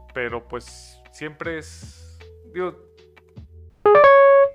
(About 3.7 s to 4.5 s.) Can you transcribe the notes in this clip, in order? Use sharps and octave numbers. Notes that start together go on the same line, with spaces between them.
G#4
D5
C#5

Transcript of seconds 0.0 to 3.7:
Pero pues siempre es... Digo,